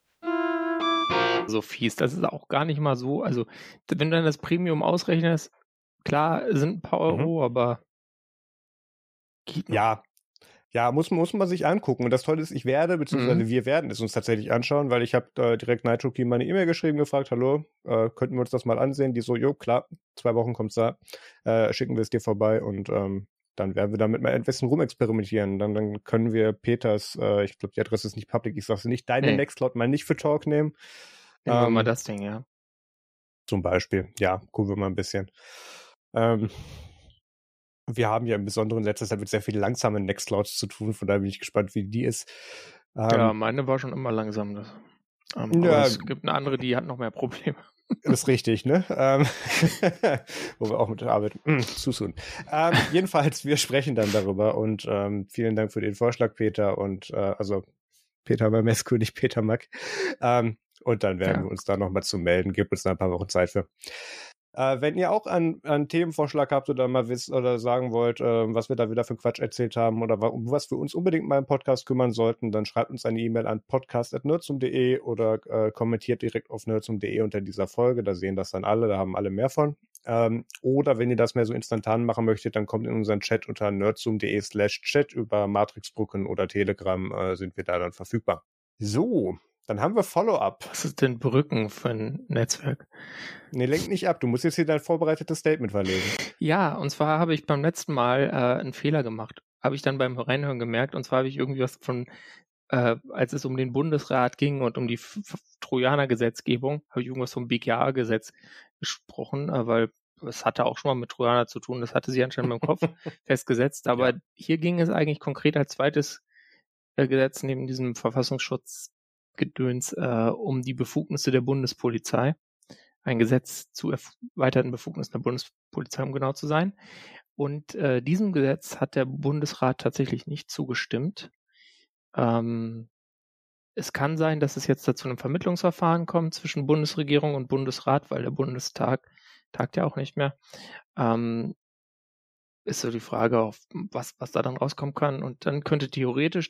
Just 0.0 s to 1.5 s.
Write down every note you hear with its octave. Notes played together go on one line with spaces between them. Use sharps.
E4 F4
D6
F3 F#4 A#4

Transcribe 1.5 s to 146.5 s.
so fies. Das ist auch gar nicht mal so. Also, wenn du dann das Premium ausrechnest, klar sind ein paar Euro, aber geht noch. Ja, ja, muss, muss man sich angucken. Und das Tolle ist, ich werde, beziehungsweise Mhm. wir werden es uns tatsächlich anschauen, weil ich habe äh, direkt Nitro Key meine E-Mail geschrieben, gefragt, hallo, äh, könnten wir uns das mal ansehen? Die so, jo, klar, zwei Wochen kommt's da, äh, schicken wir es dir vorbei und ähm, dann werden wir damit mal ein bisschen rumexperimentieren. Dann, dann können wir Peters, äh, ich glaube, die Adresse ist nicht public, ich sag's nicht, deine Nee. Nextcloud mal nicht für Talk nehmen. Nehmen wir ähm, mal das Ding, ja. Zum Beispiel. Ja, gucken wir mal ein bisschen. Ähm, wir haben ja im Besonderen in letzter Zeit mit sehr vielen langsamen Nextclouds zu tun, von daher bin ich gespannt, wie die ist. Ähm, ja, meine war schon immer langsam. Das. Ähm, Ja. es gibt eine andere, die hat noch mehr Probleme. Das ist richtig, ne? Ähm, wo wir auch mit arbeiten. Mm, zu soon. Ähm, jedenfalls, wir sprechen dann darüber und ähm, vielen Dank für den Vorschlag, Peter. Und äh, also Peter Mamescu, nicht Peter Mack. Ähm, und dann werden Ja. wir uns da nochmal zu melden. Gebt uns da ein paar Wochen Zeit für. Äh, wenn ihr auch einen, einen Themenvorschlag habt oder mal wisst oder sagen wollt, äh, was wir da wieder für Quatsch erzählt haben oder um was wir uns unbedingt mal im Podcast kümmern sollten, dann schreibt uns eine E-Mail an podcast.nerdsum.de oder äh, kommentiert direkt auf nerdsum.de unter dieser Folge. Da sehen das dann alle, da haben alle mehr von. Ähm, oder wenn ihr das mehr so instantan machen möchtet, dann kommt in unseren Chat unter nerdsum.de slash chat über Matrixbrücken oder Telegram äh, sind wir da dann verfügbar. So, dann haben wir Follow-up. Was ist denn Brücken für ein Netzwerk? Nee, lenk nicht ab. Du musst jetzt hier dein vorbereitetes Statement verlesen. Ja, und zwar habe ich beim letzten Mal äh, einen Fehler gemacht. Habe ich dann beim Reinhören gemerkt. Und zwar habe ich irgendwie was von, äh, als es um den Bundesrat ging und um die Trojaner-Gesetzgebung, habe ich irgendwas vom BKA-Gesetz gesprochen, äh, weil es hatte auch schon mal mit Trojaner zu tun. Das hatte sie anscheinend im Kopf festgesetzt. Aber hier ging es eigentlich konkret als zweites äh, Gesetz neben diesem Verfassungsschutzgedöns äh, um die Befugnisse der Bundespolizei ein Gesetz zu erweiterten Befugnissen der Bundespolizei, um genau zu sein. Und äh, diesem Gesetz hat der Bundesrat tatsächlich nicht zugestimmt. Ähm, es kann sein, dass es jetzt dazu einem Vermittlungsverfahren kommt zwischen Bundesregierung und Bundesrat, weil der Bundestag tagt ja auch nicht mehr. Ähm, ist so die Frage, auf was, was da dann rauskommen kann. Und dann könnte theoretisch